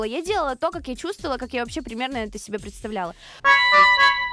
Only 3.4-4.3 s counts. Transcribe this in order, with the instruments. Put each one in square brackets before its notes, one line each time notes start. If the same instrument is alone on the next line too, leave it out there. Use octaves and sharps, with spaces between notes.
[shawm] C#5 [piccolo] B5
[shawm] D5
C#5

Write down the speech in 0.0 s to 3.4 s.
Я делала то, как я чувствовала, как я вообще примерно это себе представляла.